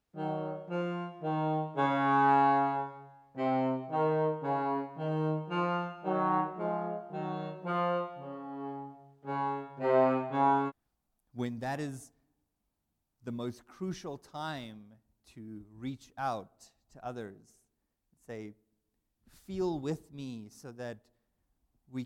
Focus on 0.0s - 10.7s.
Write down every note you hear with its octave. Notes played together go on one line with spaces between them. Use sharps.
D#3 F#3
F3
D#3
C#3
C3
D#3
C#3
D#3
F3
D#3 F#3
F3 G#3
D#3 F#3
F3
C#3
C#3
C3
C#3